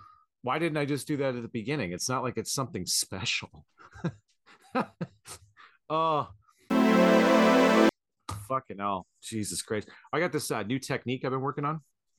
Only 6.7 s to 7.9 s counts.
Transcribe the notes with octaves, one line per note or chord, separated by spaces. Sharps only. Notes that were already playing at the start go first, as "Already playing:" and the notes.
Already playing: F#3 A3 C4 E4 C5 E5
B4 D5
A4 C5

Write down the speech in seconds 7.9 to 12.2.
fucking hell, Jesus Christ! I got this uh, new technique I've been working on.